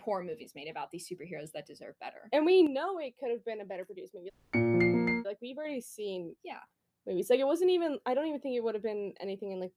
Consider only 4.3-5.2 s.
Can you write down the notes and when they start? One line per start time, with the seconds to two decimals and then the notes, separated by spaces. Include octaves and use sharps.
4.53 A#2 C#7
4.74 F3
4.80 C7
4.94 A#3
5.07 C7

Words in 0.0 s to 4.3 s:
poor movies made about these superheroes that deserve better. and we know it could have been a better produced movie.